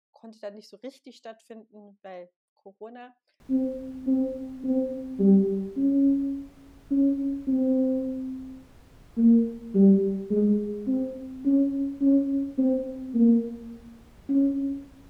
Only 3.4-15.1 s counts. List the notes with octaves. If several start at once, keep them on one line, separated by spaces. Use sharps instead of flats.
C4
C4
C4
G3
C#4
C#4
C4
A#3
G3
G#3
C4
C#4
C#4
C4
A#3
C#4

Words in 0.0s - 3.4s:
konnte dann nicht so richtig stattfinden, weil Corona.